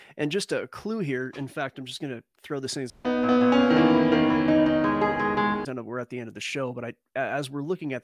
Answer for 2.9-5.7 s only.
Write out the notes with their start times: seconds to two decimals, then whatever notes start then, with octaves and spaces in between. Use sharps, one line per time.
3.05 B3 D#4
3.23 A#2
3.29 B3
3.41 A#2
3.52 C#4
3.58 A#3
3.70 D#3
3.76 E3 A#3
3.95 E4
4.12 D#3 A#3
4.30 E3
4.48 D#4
4.66 D#4
4.84 G#3
5.01 G#4
5.20 G#3
5.37 G#3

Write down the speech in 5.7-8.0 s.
I know we're at the end of the show, but I, as we're looking at